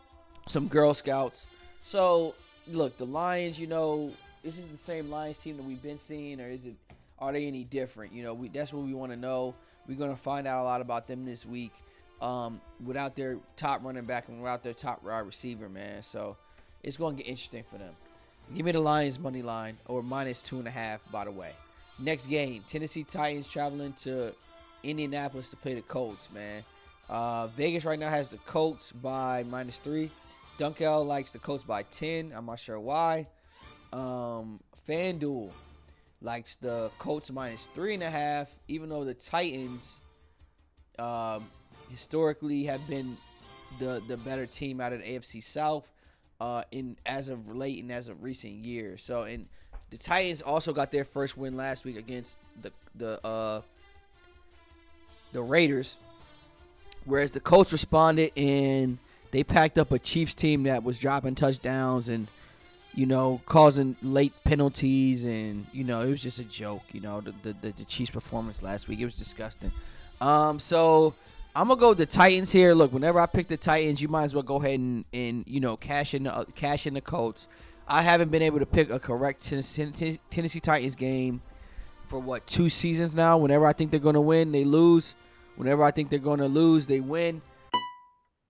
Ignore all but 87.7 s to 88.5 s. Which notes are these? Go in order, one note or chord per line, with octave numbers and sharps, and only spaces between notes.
B5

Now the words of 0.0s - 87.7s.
some Girl Scouts. So look, the Lions, you know, is this the same Lions team that we've been seeing, or is it? Are they any different? You know, we that's what we want to know. We're gonna find out a lot about them this week um, without their top running back and without their top wide receiver, man. So it's going to get interesting for them. Give me the Lions money line or minus two and a half, by the way. Next game, Tennessee Titans traveling to Indianapolis to play the Colts, man. Uh, Vegas right now has the Colts by minus three. Dunkel likes the Colts by 10. I'm not sure why. Um, FanDuel likes the Colts minus three and a half, even though the Titans um, historically have been the the better team out of the AFC South uh, in as of late and as of recent years. So and the Titans also got their first win last week against the the uh, the Raiders, whereas the Colts responded and they packed up a Chiefs team that was dropping touchdowns and you know causing late penalties and you know it was just a joke. You know the the, the Chiefs performance last week it was disgusting. Um, so I'm gonna go with the Titans here. Look, whenever I pick the Titans, you might as well go ahead and, and you know cash in the uh, cash in the Colts. I haven't been able to pick a correct Tennessee, Tennessee Titans game for what two seasons now. Whenever I think they're gonna win, they lose. Whenever I think they're gonna lose, they win.